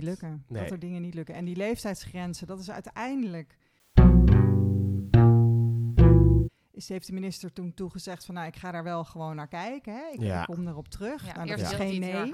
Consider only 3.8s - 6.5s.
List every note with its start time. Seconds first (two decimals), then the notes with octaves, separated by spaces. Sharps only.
3.97 B1 B2 F3 F#3
4.28 G2 B2
5.14 A#2
5.97 C2 A#2 E3